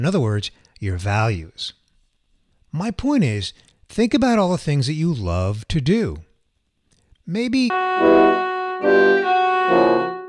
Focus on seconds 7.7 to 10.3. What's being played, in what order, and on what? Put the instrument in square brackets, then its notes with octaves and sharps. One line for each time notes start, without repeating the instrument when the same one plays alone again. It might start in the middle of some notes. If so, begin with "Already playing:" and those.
Already playing: [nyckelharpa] F#4
[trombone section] B2 G3 B3 E4
[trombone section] B2 G3 B3 D4 F4 [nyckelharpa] G4
[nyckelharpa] F#4
[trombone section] C#3 F3 A#3 C#4 E4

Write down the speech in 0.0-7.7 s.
other words, your values. My point is, think about all the things that you love to do. Maybe